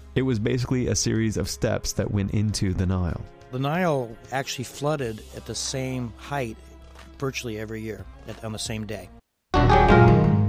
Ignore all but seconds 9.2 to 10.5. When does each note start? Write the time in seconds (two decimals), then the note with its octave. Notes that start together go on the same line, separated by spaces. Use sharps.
9.54 D#1 F#2 D4 F#4
9.70 F#3 G4 G#4
9.89 F#2 A#2 G#3 F4 A#4
10.08 D#3
10.24 G#2